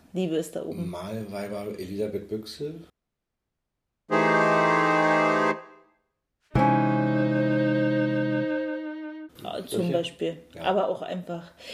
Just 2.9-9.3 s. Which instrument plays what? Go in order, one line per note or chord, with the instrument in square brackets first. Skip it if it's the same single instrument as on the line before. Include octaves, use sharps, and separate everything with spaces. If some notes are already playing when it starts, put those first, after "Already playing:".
[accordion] E3 A3 D#4 G4 G#4 C5
[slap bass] C3 G#3 [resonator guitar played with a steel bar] E3 C#4 [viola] D#4 [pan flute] C5